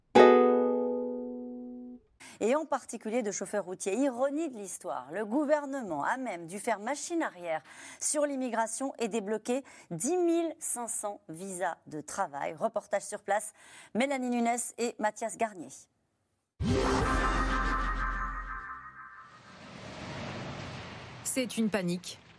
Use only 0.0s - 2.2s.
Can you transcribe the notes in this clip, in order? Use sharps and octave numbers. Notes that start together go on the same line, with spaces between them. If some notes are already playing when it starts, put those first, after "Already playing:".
B3 F#4 G#4 A4 B4 D#5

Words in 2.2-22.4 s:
et en particulier de chauffeurs routiers. Ironie de l'histoire, le gouvernement a même dû faire machine arrière sur l'immigration et débloquer 10 500 visas de travail. Reportage sur place, Mélanie Nunes et Mathias Garnier. C'est une panique